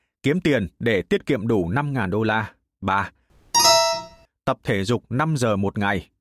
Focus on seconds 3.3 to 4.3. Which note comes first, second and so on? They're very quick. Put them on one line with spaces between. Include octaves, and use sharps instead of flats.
A#5 D#6 E5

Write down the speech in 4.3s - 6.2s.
Tập thể dục 5 giờ một ngày.